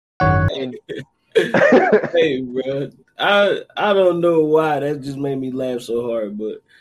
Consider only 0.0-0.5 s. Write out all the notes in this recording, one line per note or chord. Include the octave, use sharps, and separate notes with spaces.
G#1 F#2 D#3 C#5 F#5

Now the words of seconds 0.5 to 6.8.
And, and hey, bro, I I don't know why that just made me laugh so hard, but